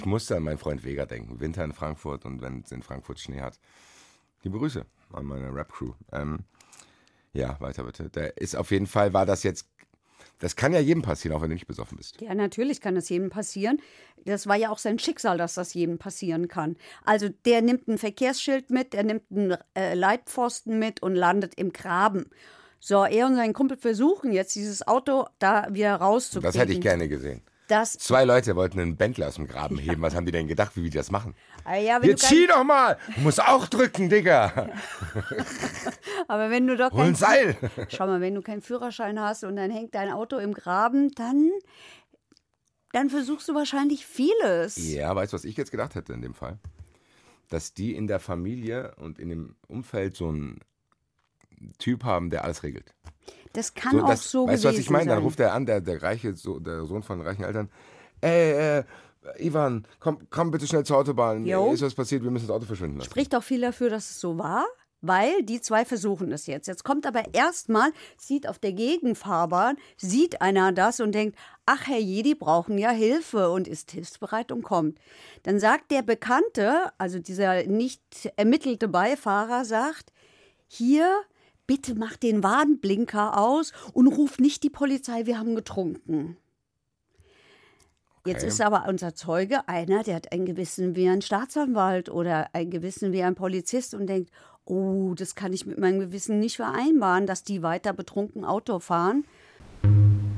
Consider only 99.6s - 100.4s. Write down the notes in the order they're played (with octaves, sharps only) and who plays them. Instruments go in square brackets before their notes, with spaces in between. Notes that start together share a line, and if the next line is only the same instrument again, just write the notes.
[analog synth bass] G#2